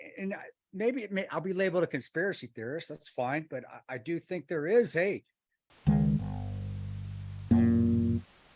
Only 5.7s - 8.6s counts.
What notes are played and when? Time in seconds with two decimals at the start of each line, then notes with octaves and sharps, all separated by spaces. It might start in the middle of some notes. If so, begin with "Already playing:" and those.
5.87 C#2 D#3 G#3
6.19 G1
7.51 A1 F#2 A#2 A#3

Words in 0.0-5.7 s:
and maybe it may, I'll be labeled a conspiracy theorist. That's fine, but I, I do think there is. Hey,